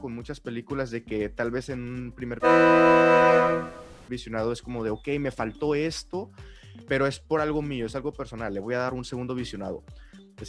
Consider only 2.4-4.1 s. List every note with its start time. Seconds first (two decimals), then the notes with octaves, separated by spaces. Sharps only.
2.43 E3 B3 E4 C5 D#5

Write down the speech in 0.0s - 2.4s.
con muchas películas de que tal vez en un primer